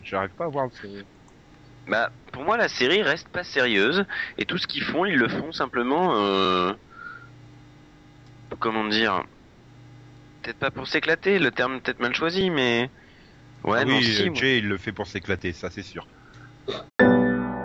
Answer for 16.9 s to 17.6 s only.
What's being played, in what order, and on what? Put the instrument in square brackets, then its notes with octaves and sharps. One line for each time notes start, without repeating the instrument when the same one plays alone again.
[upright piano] B1 B2 G3 B3 A6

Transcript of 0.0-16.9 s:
J'arrive pas à voir. C'est- Bah, pour moi, la série reste pas sérieuse et tout ce qu'ils font, ils le font simplement. Euh... Comment dire Peut-être pas pour s'éclater, le terme peut-être mal choisi, mais ouais, Ah non, oui, si, moi- Jay, il le fait pour s'éclater, ça c'est sûr.